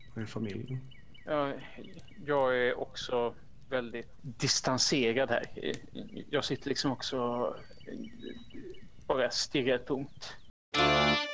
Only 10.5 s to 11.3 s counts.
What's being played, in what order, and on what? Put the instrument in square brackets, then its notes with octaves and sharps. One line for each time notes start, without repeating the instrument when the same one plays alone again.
[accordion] D2 [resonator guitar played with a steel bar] D3 F4 [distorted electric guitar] D4 [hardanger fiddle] D5